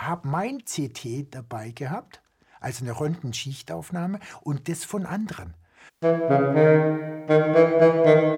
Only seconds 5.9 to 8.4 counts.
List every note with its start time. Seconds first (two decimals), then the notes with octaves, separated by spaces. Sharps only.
6.03 E3
6.29 C#3
6.54 D#3
7.29 D#3
7.55 E3
7.80 E3
8.05 D#3